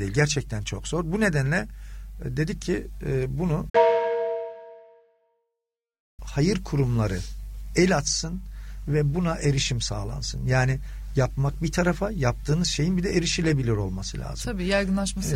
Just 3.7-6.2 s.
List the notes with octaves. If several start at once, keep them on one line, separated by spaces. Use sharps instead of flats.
A#4 E5 A#5